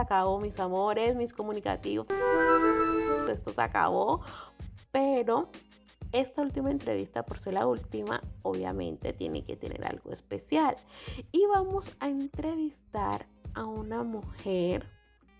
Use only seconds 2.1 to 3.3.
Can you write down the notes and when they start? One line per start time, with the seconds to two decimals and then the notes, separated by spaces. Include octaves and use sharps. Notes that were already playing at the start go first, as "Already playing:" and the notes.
Already playing: G4
2.18 B4
2.32 E4
2.38 G6
2.48 E4 E6
2.62 A4 E6
2.78 E4 E6
2.92 A4
3.07 D4